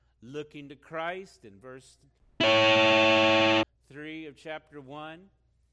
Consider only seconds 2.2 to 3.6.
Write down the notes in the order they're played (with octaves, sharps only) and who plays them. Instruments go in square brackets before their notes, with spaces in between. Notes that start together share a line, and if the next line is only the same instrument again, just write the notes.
[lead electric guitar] E4 C#5